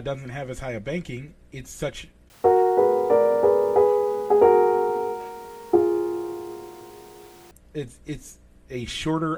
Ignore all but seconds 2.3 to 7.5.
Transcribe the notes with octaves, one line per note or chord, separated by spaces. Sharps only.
F#4 A#4
G#4 B4
A#4 D5
G#4 B4
G#4 B4
G#4
F#4 A#4
F4 G#4